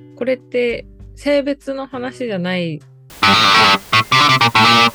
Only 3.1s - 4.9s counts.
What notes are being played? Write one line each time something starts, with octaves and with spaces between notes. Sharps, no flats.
G2
A2
G2
A2
G2
A2
C3
D3
C3
A#2
A2
A#2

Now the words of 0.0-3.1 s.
これって性別の話じゃない